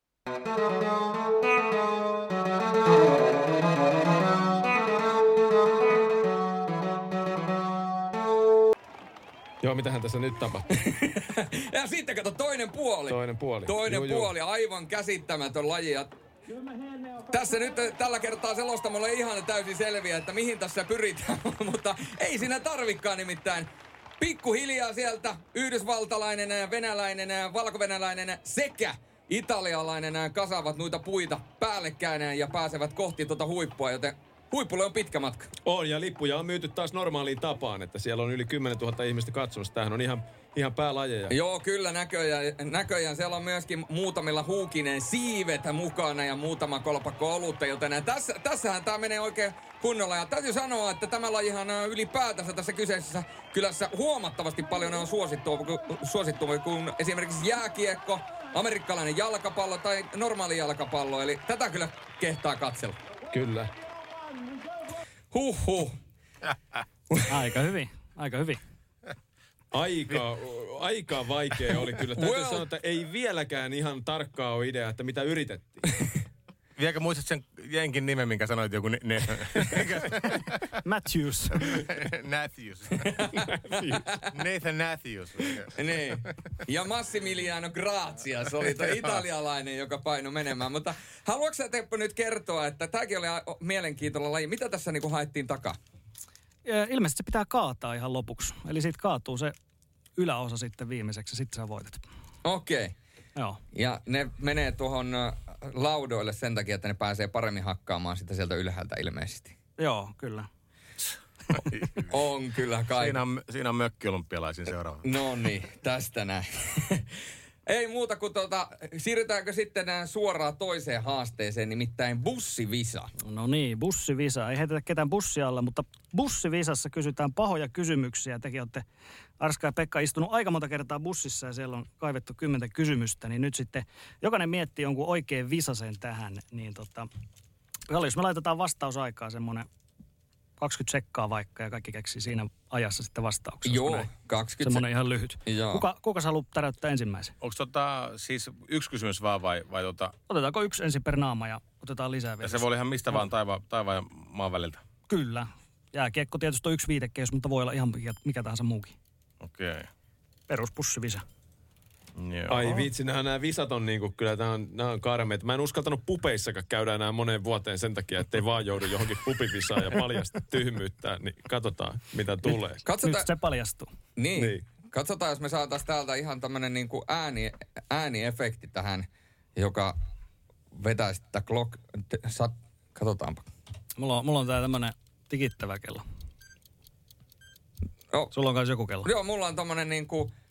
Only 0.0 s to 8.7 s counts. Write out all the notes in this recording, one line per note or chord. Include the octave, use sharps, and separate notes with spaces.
B2
A3
G#3
F#3
G#3
A3
B3
A3
G#3
F#3
F#3
A3
A3
E3
D#3
C#3
B2
C#3
D#3
E3
C#3
D#3
E3
F#3
B3
A3
G#3
A3
A3
G#3
A3
B3
G#3
A3
A3
F#3
E3
F#3
F#3
F#3
E3
F#3
A3